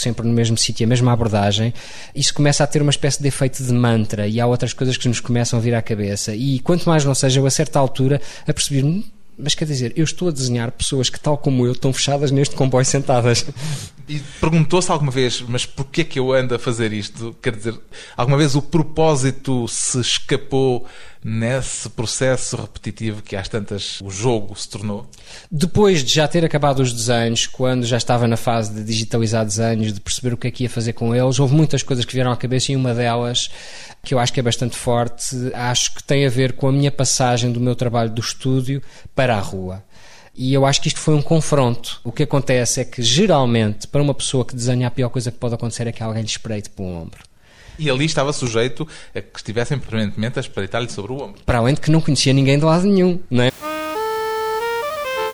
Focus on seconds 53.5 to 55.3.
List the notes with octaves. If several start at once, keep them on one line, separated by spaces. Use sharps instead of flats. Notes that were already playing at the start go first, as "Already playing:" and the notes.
D#4
A4
A#4
D5
D#5
D5
C5
A4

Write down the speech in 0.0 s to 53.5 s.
sempre no mesmo sítio, a mesma abordagem, isso começa a ter uma espécie de efeito de mantra e há outras coisas que nos começam a vir à cabeça. E quanto mais não seja, eu a certa altura a perceber mas quer dizer, eu estou a desenhar pessoas que, tal como eu, estão fechadas neste comboio sentadas. E perguntou-se alguma vez, mas porquê que eu ando a fazer isto? Quer dizer, alguma vez o propósito se escapou nesse processo repetitivo que às tantas o jogo se tornou? Depois de já ter acabado os desenhos, quando já estava na fase de digitalizar desenhos, de perceber o que é que ia fazer com eles, houve muitas coisas que vieram à cabeça e uma delas, que eu acho que é bastante forte, acho que tem a ver com a minha passagem do meu trabalho do estúdio para a rua. E eu acho que isto foi um confronto. O que acontece é que, geralmente, para uma pessoa que desenha, a pior coisa que pode acontecer é que alguém lhe espreite para o ombro. E ali estava sujeito a que estivessem permanentemente a espreitar-lhe sobre o ombro. Para além de que não conhecia ninguém de lado nenhum, não é?